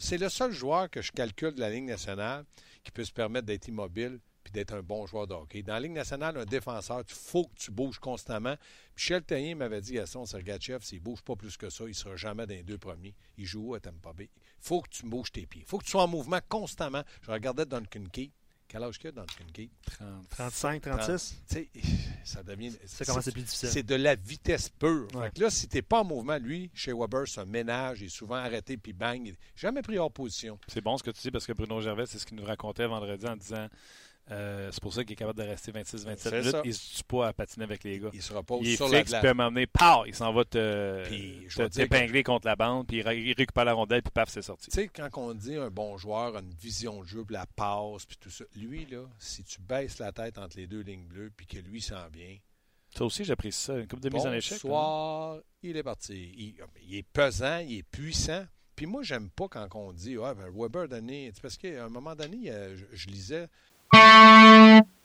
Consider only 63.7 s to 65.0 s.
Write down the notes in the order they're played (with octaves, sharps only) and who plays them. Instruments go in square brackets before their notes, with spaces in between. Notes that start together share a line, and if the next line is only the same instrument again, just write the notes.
[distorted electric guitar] A3 [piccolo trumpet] C#6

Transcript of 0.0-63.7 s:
C'est le seul joueur que je calcule de la Ligue nationale qui peut se permettre d'être immobile puis d'être un bon joueur de hockey. Dans la Ligue nationale, un défenseur, il faut que tu bouges constamment. Michel Taillin m'avait dit, Gaston Sergachev, s'il bouge pas plus que ça, il sera jamais dans les deux premiers. Il joue à Tampa Bay? Il faut que tu bouges tes pieds. Il faut que tu sois en mouvement constamment. Je regardais Duncan Keith. Quel âge qu'il a, Duncan Keith? 35, 36. Tu sais, ça devient. C'est comment c'est plus difficile. C'est de la vitesse pure. Ouais. Fait que là, si t'es pas en mouvement, lui, chez Weber, c'est un ménage. Il est souvent arrêté puis bang. Il- Jamais pris hors position. C'est bon ce que tu dis parce que Bruno Gervais, c'est ce qu'il nous racontait vendredi en disant euh, c'est pour ça qu'il est capable de rester 26-27 C'est minutes. ça. Il se tue pas à patiner avec les gars. Il sera pas Il est sur la fixe, glace. peut m'emmener, pow, il s'en va te, Puis, te- t'épingler contre la bande, puis il, ré- il récupère la rondelle, puis paf, c'est sorti. Tu sais, quand on dit un bon joueur a une vision de jeu, puis la passe, puis tout ça, lui, là, si tu baisses la tête entre les deux lignes bleues, puis que lui s'en vient, Ça aussi, j'apprécie ça. Une coupe de mise en échec. hein? Bonsoir, il est parti. Il, il est pesant, il est puissant. Puis moi, j'aime pas quand on dit ouais, ben, Weber donné. Parce qu'à un moment donné, euh, je, je lisais,